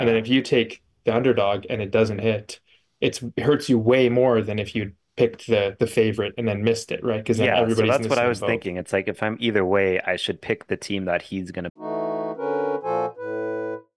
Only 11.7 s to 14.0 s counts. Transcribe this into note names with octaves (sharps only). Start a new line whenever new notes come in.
E3 A3 D#4 F#4
D3 C#4 F#4 A#4 B4
A#2 F3 F#4 A4 C5 G#5
A2 B4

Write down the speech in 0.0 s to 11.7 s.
And then if you take the underdog and it doesn't hit, it's it hurts you way more than if you picked the the favorite and then missed it, right? Because Yeah, so everybody's in that's what I was boat. thinking. It's like if I'm either way, I should pick the team that he's going to